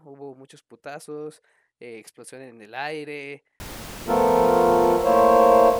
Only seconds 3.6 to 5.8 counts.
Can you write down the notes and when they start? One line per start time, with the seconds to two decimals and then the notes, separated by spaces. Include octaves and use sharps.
4.07 F3 A3 B3 F4 A4 A#4
5.04 A3 A#3 E4 C5 C#5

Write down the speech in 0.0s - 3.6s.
Hubo muchos putazos, eh, explosión en el aire,